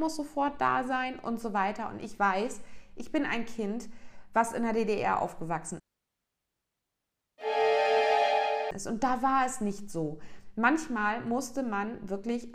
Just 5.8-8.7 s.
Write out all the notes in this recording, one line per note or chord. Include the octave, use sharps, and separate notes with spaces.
A4 D5 D#5 F5 G5 G#5